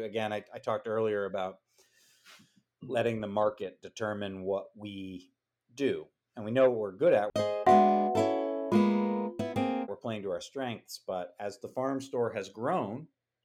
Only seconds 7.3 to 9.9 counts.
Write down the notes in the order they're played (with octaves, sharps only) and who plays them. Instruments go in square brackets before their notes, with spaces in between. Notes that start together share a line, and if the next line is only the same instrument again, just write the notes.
[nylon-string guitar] G#4 C5 D#5
[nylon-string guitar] G#3 B3 D4 [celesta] F#4 E5 F#5
[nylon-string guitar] C#4 E4 A4
[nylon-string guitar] G#3 A#3 B3 [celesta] F4
[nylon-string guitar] B3 E4
A#3 C4 G#4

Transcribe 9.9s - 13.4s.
We're playing to our strengths. But as the farm store has grown,